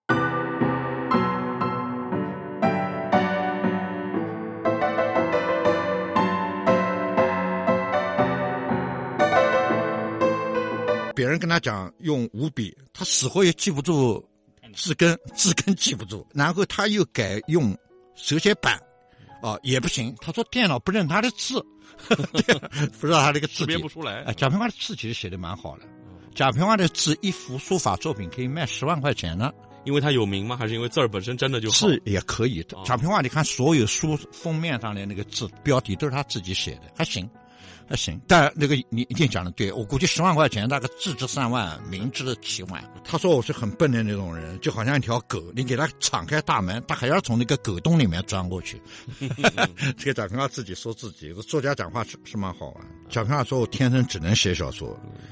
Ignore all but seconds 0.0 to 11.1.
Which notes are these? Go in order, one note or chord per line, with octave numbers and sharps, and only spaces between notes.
E2 C3 E3 D6 F#6
E2 C3 E3
E2 B2 F#3 C6 E6
E2 B2 F#3 C6 E6
G2 D3 F#3
G2 D3 F#3 E5 G5
G2 F#3 D5 F#5
G2 F#3
A2 E3
A2 E3 C5 E5
D5 F#5
C5 E5
F#2 E3 C5 E5
B4 D5
C5
F#2 E3 B4 D5
G2 F#3 A5 C6
G2 F#3 C5 E5
F#2 F#3 C5 E5
F#2 F#3 C5 E5
D5 F#5
E2 C3 F#3 D5 F#5
E2 C3 F#3
A2 E3 D5 F#5
F#5
C5 E5
C5
A2 E3
A2 E3 C5
B4
A2 E3
B4 D5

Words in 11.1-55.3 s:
别人跟他讲用五笔，他死活也记不住字根， 字根记不住。然后他又改用手写板，啊，也不行。他说电脑不认他的字，不知道他这个字别不出来。贾平凹的字其实写的蛮好的。贾平凹的字，一幅书法作品可以卖十万块钱呢。因为他有名吗？还是因为字儿本身真的就好？字也可以。贾平凹，你看所有书封面上的那个字标题都是他自己写的，还行，还行。但那个你一定讲的对，我估计十万块钱，大概字值三万，名值七万。他说我是很笨的那种人，就好像一条狗，你给他敞开大门，他还要从那个狗洞里面钻过去。这个贾平凹自己说自己，作家讲话是是蛮好玩。贾平凹说我天生只能写小说。